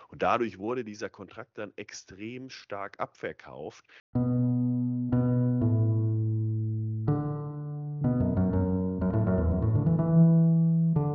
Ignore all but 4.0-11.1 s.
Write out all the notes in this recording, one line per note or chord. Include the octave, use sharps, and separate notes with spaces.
B2
B2
A2
D3
B2
F#2
F#2
F#2
F#2
A2
F#2
E2
F#2
A2
D3
E3
E3
D3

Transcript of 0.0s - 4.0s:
Und dadurch wurde dieser Kontrakt dann extrem stark abverkauft,